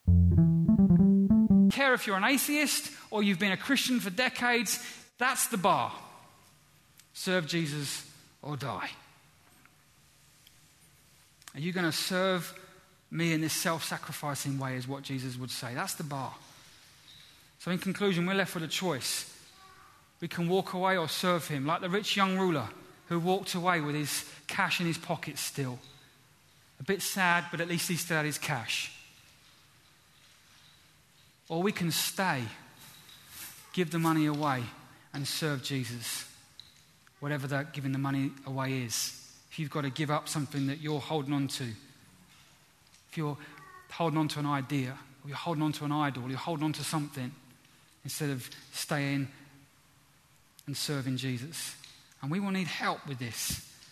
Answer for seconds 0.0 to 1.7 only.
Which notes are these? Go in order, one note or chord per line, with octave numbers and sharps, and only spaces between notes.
F2
F3
E3
A3
G3
F3
G3
A3
G3